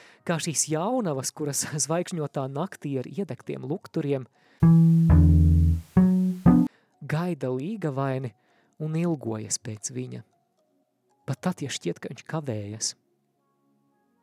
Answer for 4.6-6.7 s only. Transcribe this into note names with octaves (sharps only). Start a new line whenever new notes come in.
E3
E2 D3
F#3
F3 B3 D4